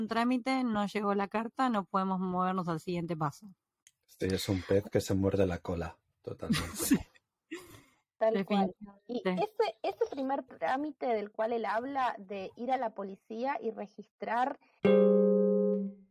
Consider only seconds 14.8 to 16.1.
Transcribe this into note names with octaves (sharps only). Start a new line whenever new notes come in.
G3 G#4 C5